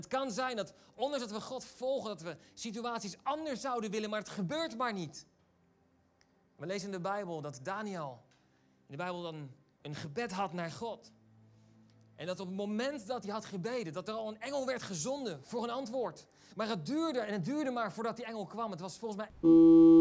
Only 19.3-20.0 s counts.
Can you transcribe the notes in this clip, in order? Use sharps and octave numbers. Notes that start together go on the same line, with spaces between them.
E3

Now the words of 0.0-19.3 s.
het kan zijn dat, ondanks dat we God volgen, dat we situaties anders zouden willen, maar het gebeurt maar niet. We lezen in de Bijbel dat Daniel in de Bijbel dan een gebed had naar God. En dat op het moment dat hij had gebeden, dat er al een engel werd gezonden voor een antwoord. Maar het duurde en het duurde maar voordat die engel kwam. Het was volgens mij